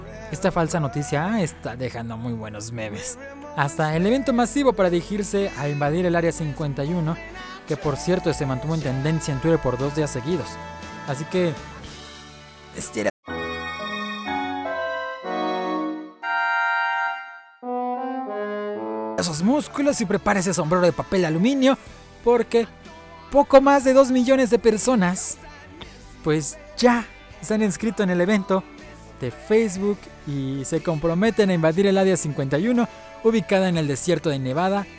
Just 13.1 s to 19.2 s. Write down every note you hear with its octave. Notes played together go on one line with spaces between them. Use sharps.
E2 C#6 D#6 F#6 A#6
G#3
F#2 F#5 G#5
C5 E5 B5
F#3 A#3 D#4 F#4 C#6 B6
F5 G5 A#5
B3
C4
G#3
A2